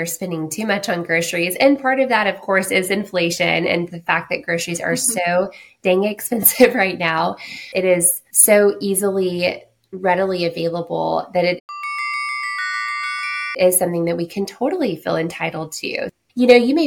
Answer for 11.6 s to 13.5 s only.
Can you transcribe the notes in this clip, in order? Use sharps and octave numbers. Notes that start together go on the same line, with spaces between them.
D6
D6 C#7
D6 C7
D6 C#7
D6 C7
D6 B6
F#6 A#6
D6 B6
D6 C7
F#6 C#7
D6 D7
F#6